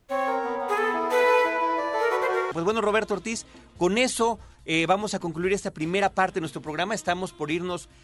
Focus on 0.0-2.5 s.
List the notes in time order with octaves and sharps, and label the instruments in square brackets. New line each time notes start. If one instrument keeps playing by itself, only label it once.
[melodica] C4 [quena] C#5
[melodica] A#4
B3
B3
[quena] G#4
[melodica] B3 [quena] A4
[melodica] E4
[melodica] A4 [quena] B4
[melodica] A4
E4
E4
D5
A4
[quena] A#4
[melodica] F#4 [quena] B4
[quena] C5
[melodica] F#4
[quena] A#4